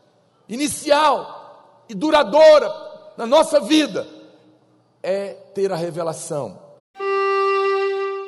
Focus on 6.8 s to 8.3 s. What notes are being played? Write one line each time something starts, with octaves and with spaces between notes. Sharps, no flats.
G4